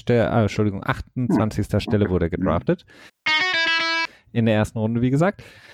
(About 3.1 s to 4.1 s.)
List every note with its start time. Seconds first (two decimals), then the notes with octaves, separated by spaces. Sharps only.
3.28 D#4
3.41 F#4
3.54 E4
3.67 E4
3.80 E4